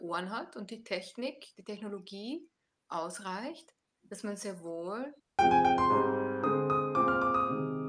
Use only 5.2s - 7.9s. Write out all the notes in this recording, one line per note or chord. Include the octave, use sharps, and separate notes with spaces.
C3 F3 G#3 G5
G#5
G5
C6
G#2 G3 C4
D3 G#3 C4 D#6
D#6
A#2 G#3 C4 D6
F6
D6
D#6
C3 D#3 G#3